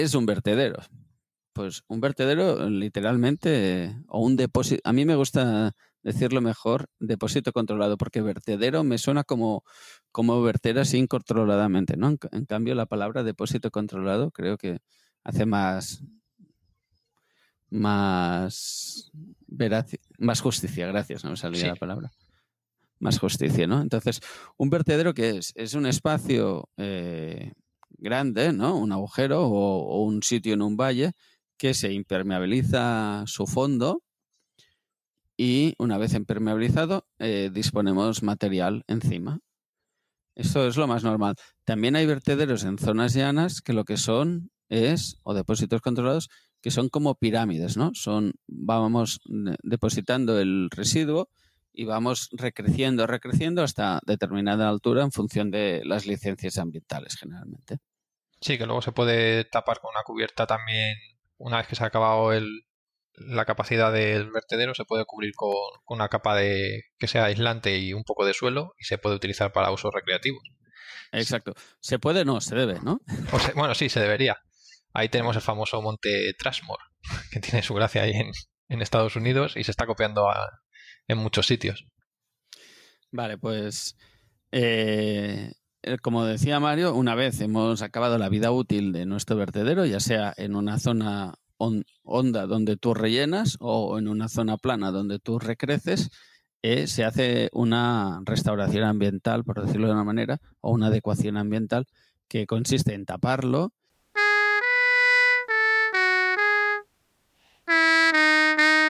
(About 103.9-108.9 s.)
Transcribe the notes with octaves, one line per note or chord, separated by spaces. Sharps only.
G#4
B4
A4
F#4
G#4
E4
D#4
D#4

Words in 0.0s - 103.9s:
es un vertedero? Pues un vertedero, literalmente, o un depósito. A mí me gusta decirlo mejor, depósito controlado, porque vertedero me suena como, como verter así incontroladamente, ¿no? En, ca- en cambio, la palabra depósito controlado creo que hace más. más. más justicia, gracias, no me salía Sí. la palabra. Más justicia, ¿no? Entonces, un vertedero, ¿qué es? Es un espacio eh, grande, ¿no? Un agujero o, o un sitio en un valle que se impermeabiliza su fondo y una vez impermeabilizado eh, disponemos material encima. Eso es lo más normal. También hay vertederos en zonas llanas que lo que son es, o depósitos controlados, que son como pirámides, ¿no? Son, vamos depositando el residuo y vamos recreciendo, recreciendo hasta determinada altura en función de las licencias ambientales generalmente. Sí, que luego se puede tapar con una cubierta también, una vez que se ha acabado el, la capacidad del vertedero, se puede cubrir con, con una capa de que sea aislante y un poco de suelo y se puede utilizar para usos recreativos. Exacto. ¿Se puede? No, se debe, ¿no? O bueno, sí, se debería. Ahí tenemos el famoso monte Trashmore, que tiene su gracia ahí en, en Estados Unidos y se está copiando a- en muchos sitios. Vale, pues eh, como decía Mario, una vez hemos acabado la vida útil de nuestro vertedero, ya sea en una zona hon- honda donde tú rellenas o en una zona plana donde tú recreces, eh, se hace una restauración ambiental, por decirlo de una manera, o una adecuación ambiental que consiste en taparlo.